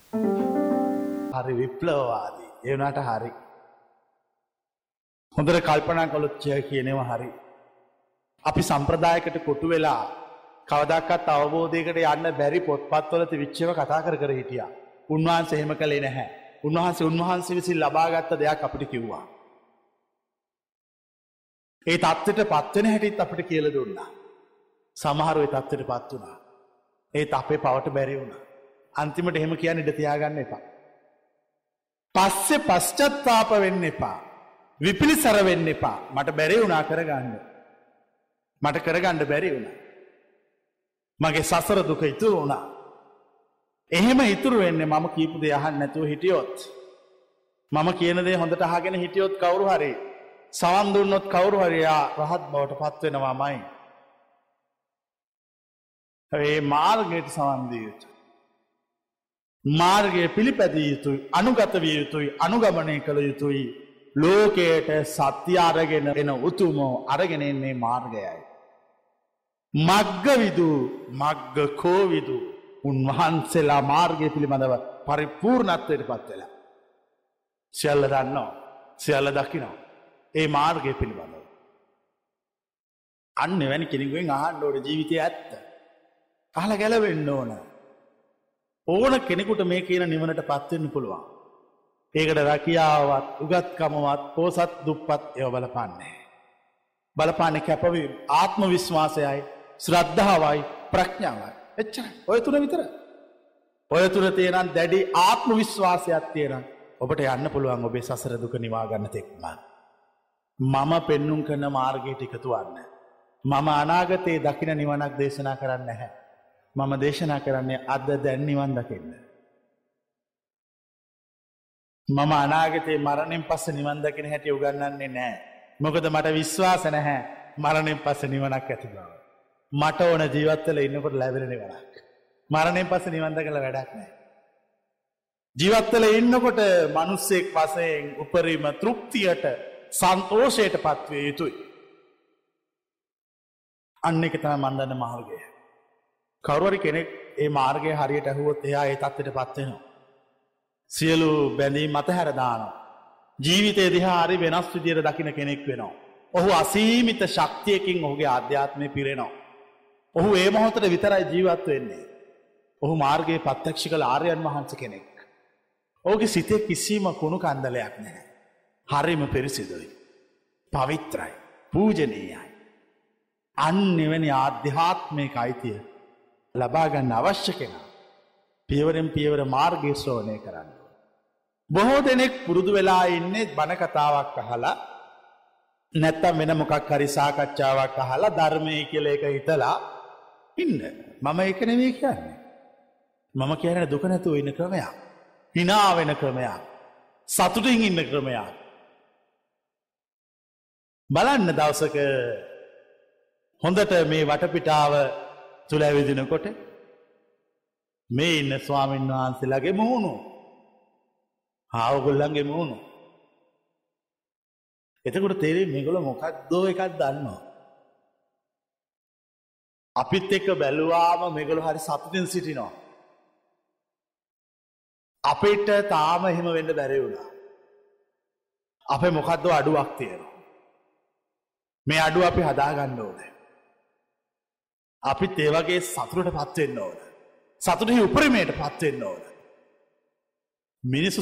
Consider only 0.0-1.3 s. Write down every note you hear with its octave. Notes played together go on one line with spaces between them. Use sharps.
A3
G3
C4
D4
C4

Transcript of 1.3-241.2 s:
හරි විප්ලවවාදී ඒවනට හරි. හොඳර කල්පනා කොළොච්චය කියනෙව හරි. අපි සම්ප්‍රදායකට කොටු වෙලා කවදක්කත් අවබෝධයකට යන්න බැරි පොත්පත්වලති විච්චව කතා කර කර හිටිය. උන්වහන්සේ එහෙම කළේ නැහැ. උන්වහන්සේ උන්වහන්සේ විසින් ලබාගත්ත දෙයක් අපිට කිව්වා. ඒ තත්ත්වයට පත්වෙන හැටිත් අපිට කියල දුන්නා. සමහරුව තත්ත්වයට පත් වුණා. ඒත් අපේ පවට බැරි වුණ. අන්තිමට එහෙම කියන්න ඉඩ තියාගන්න එපා. පස්සෙ පශ්චත්තාප වෙන්න එපා. විපිලිසර වෙන්න එපා මට බැරි වුණා කරගන්න. මට කරගණ්ඩ බැරි වුණා. මගේ සසර දුක ඉතුරු වුණා. එහෙම ඉතුරු වෙන්නේ මම කීපු දේ අහන්න නැතුව හිටියොත්. මම කියන දේ හොඳට අහගෙන හිටියොත් කවුරු හරි සවන් දුන්නොත් කවුරු හරියා රහත් බවට පත් වෙනවාමයි. ඒ මාර්ගයට සවන් දිය යුතුයි. මාර්ගය පිළිපැදිය යුතුයි අනුගත විය යුතුයි අනුගමනය කළ යුතුයි ලෝකයට සත්‍ය අරගෙන එන උතුමෝ අරගෙන එන්නේ මාර්ගයයි. මග්ගවිදු මග්ග කෝවිදු උන්වහන්සේලා මාර්ගය පිළිබඳව පරිපූර්ණත්වයට පත්වෙලා. සියල්ල දන්නවා සියල්ල දකිනවා. ඒ මාර්ගය පිළිබඳව. අන්න වැනි කෙනෙකුවෙන් අහන්ඩෝට ජීවිතය ඇත්ත. අහල ගැලවෙන්න ඕන. ඕන කෙනෙකුට මේ කියන නිවනට පත්වෙන්න පුළුවන්. ඒකට රැකියාවත් උගත්කමවත් පෝසත් දුප්පත් එව බලපන්නේ. බලපාන කැපවීම ආත්ම විශ්වාසයයි ශ්‍රද්ධාවයි ප්‍රඥාවයි. එච්චර ඔය තුන විතර. ඔය තුර තියෙනම් දැඩි ආත්ම විශ්වාසයක් තියෙන ඔබට යන්න පුළුවන් ඔබේ සසර දුක නිවාගන්න තෙක්ම. මම පෙන්නුම් කරන මාර්ගයට එකතු වන්න. මම අනාගතයේ දකින නිවනක් දේශනා කරන්න නැහැ. මම දේශනා කරන්නේ අද දැන් නිවන් දකින්න. මම අනාගතයේ මරණින් පස්ස නිවන් දකින හැටි උගන්නන්නේ නෑ. මොකද මට විශ්වාස නැහැ මරණින් පස්ස නිවනක් ඇති බව. මට ඕන ජීවත්තල ඉන්නකොට ලැබෙන නිවනක්. මරණයෙන් පස්ස නිවන්ද කළ වැඩක් නෑ. ජීවත්තල ඉන්නකොට මනුස්සෙක් වසයෙන් උපරීම තෘප්තියට සන්තෝෂයට පත්වය යුතුයි. අන්න එක තම මන්දන්න මාර්ගය. කවරුවරි කෙනෙක් ඒ මාර්ගය හරියට ඇහුවොත් එයා ඒ තත්වට පත්වෙනවා. සියලු බැඳී මත හැරදානවා. ජීවිතය දිහා හරි වෙනස් විදිර දකින කෙනෙක් වෙනවා. ඔහු අසීමිත ශක්තියකින් ඔහුගේ අධ්‍යාත්මය පිරෙනවා. ඔහු ඒ මොහොතට විතරයි ජීවත් වෙන්නේ. ඔහු මාර්ගයේ පත්තක්ෂි කළ ආර්යන් වහන්ස කෙනෙක්. ඕගේ සිතේ කිසිීම කුණු කන්දලයක් නැහැ. හරිම පිරිසිදුයි. පවිත්‍රයි. පූජනීයයි. අන්නෙවැනි ආධ්‍යාත්මයක අයිතිය ලබාගන්න අවශ්‍ය කෙනා. පියවරෙන් පියවර මාර්ගය ශ්‍රෝණය කරන්න. බොහෝ දෙනෙක් පුරුදු වෙලා ඉන්නේ බණකතාවක් අහලා නැත්තම් වෙන මොකක් හරි සාකච්ඡාවක් අහලා ධර්මය කියල එක හිතලා ඉන්න මම එක නෙවේ කියන්නේ. මම කියන දුක නැතුව ඉන්න ක්‍රමයක්. හිනාවෙන ක්‍රමයක්. සතුටින් ඉන්න ක්‍රමයක්. බලන්න දවසක හොඳට මේ වටපිටාව තුළ ඇවිදිනකොට මේ ඉන්න ස්වාමීන් වහන්සේලාගේ මුහුණු හාවගොල්ලන්ගේ මුහුණු එතකොට තේරේ මේගොල මොකක් දෝ එකක් දන්නවා අපිත් එක්ක බැලුවාම මෙගොලු හරි සතුටින් සිටිනවා අපිට තාම එහෙම වෙන්න බැරි වුණා. අපේ මොකක්ද අඩුවක් තියෙනවා. මේ අඩු අපි හදාගන්න ඕන. අපිත් ඒවගේ සතුරට පත්වෙන්න ඕන. සතුටහි උපරිමයට පත්වෙන්න ඕන. මිනිස්සු